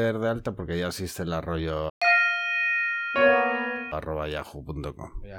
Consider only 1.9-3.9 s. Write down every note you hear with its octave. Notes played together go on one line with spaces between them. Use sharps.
F5 F6 A#6 D#7
A#3 B3 C#5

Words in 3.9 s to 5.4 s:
arroba yahoo.com.